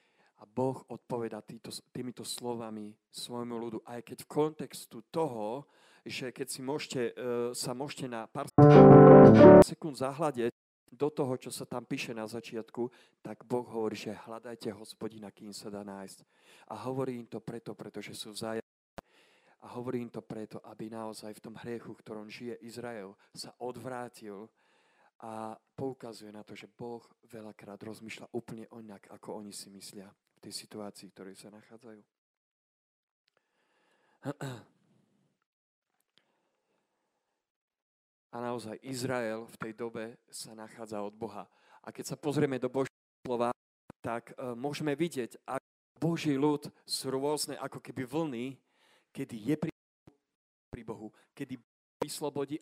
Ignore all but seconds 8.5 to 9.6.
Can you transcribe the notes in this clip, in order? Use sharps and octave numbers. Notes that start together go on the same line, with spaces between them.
D3
G3 C4
D3
G3 C4
A2
F#3 A3 D4